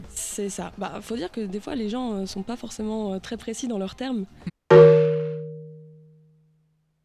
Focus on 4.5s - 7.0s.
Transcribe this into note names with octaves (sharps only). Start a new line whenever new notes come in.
D#3 F#4 A#4 A5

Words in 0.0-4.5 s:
c'est ça. Bah, faut dire que des fois, les gens sont pas forcément très précis dans leurs termes.